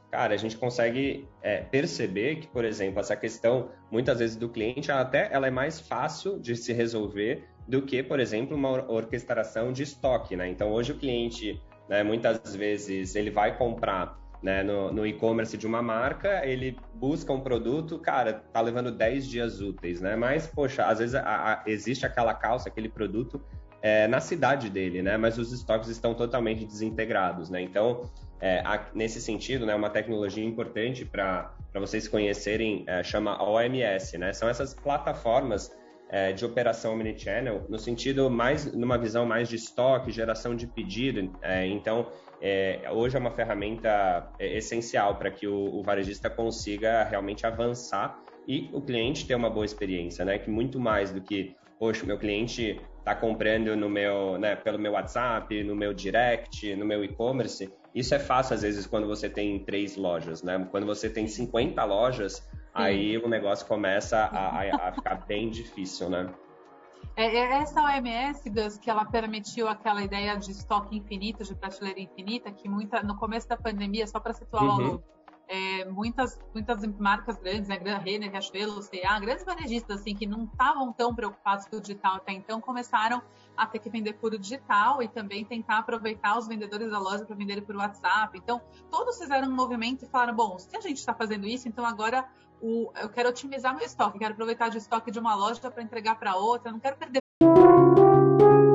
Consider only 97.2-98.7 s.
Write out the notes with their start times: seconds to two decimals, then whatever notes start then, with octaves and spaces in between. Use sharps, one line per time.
97.41 C#3 E4
97.56 F#4
97.60 F4
97.77 C#3
97.97 G4
98.14 C#3
98.40 G#4
98.51 C#3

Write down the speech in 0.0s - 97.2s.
cara, a gente consegue é, perceber que, por exemplo, essa questão, muitas vezes, do cliente, ela até ela é mais fácil de se resolver do que, por exemplo, uma orquestração de estoque, né? Então, hoje o cliente, né, muitas vezes, ele vai comprar né, no, no e-commerce de uma marca, ele busca um produto, cara, tá levando 10 dias úteis, né? Mas, poxa, às vezes a, a, existe aquela calça, aquele produto é, na cidade dele, né? Mas os estoques estão totalmente desintegrados, né? Então, é, a, nesse sentido, né, uma tecnologia importante para vocês conhecerem é, chama OMS, né? São essas plataformas é, de operação omnichannel no sentido mais, numa visão mais de estoque, geração de pedido. É, então, é, hoje é uma ferramenta é, essencial para que o, o, varejista consiga realmente avançar e o cliente ter uma boa experiência, né? Que muito mais do que, poxa, meu cliente está comprando no meu, né, pelo meu WhatsApp, no meu direct, no meu e-commerce. Isso é fácil às vezes quando você tem três lojas, né? Quando você tem 50 lojas, aí o negócio começa a, a, ficar bem difícil, né? É, é essa OMS, Gus, que ela permitiu aquela ideia de estoque infinito, de prateleira infinita, que muita, no começo da pandemia, só para situar uhum. o aluno, é, muitas, muitas marcas grandes, né, Renner, Riachuelo, C&A, grandes varejistas assim, que não estavam tão preocupados com o digital até então, começaram a ter que vender por digital e também tentar aproveitar os vendedores da loja para venderem por WhatsApp. Então, todos fizeram um movimento e falaram, bom, se a gente está fazendo isso, então agora o, eu quero otimizar meu estoque, quero aproveitar de estoque de uma loja para entregar para outra, não quero perder